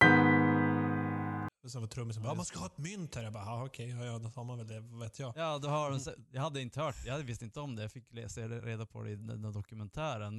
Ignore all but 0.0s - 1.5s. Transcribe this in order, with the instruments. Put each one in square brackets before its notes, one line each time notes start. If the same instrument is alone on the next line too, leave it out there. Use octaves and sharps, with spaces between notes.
[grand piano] G#2 D#3 B3 G6 B6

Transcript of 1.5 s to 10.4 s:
Som var trummisen Ja, bara, ja, man ska ha ett mynt här. Jag bara, ja okej, ja, ja, då har man väl det, vet jag. Ja, då har de, jag hade inte hört, jag visste inte om det. Jag fick läsa reda på det i den där dokumentären.